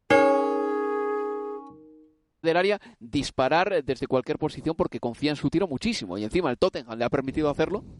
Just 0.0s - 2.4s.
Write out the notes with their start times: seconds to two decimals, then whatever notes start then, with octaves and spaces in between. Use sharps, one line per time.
0.10 C#4 D#4 G#4 A#4 C#5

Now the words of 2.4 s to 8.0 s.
del área disparar desde cualquier posición porque confía en su tiro muchísimo y encima el Tottenham le ha permitido hacerlo.